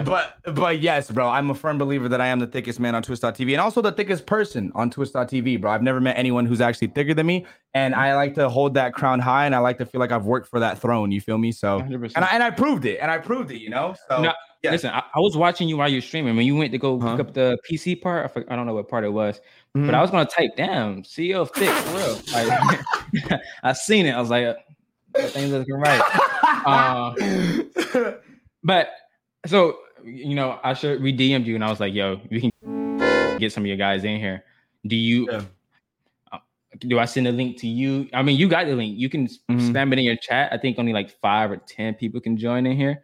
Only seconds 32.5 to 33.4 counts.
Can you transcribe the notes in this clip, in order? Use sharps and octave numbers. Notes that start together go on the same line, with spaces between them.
A3 C#4
D#2 F4 B4